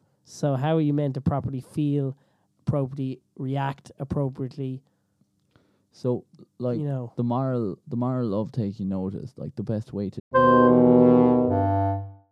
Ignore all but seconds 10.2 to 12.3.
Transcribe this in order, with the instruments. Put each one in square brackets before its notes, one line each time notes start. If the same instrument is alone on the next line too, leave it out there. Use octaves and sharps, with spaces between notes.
[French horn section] D#2 B2 [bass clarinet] C5
[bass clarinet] E3
G2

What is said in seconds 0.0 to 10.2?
So how are you meant to properly feel, properly react appropriately? So like you know, the moral, the moral of taking notice, like the best way to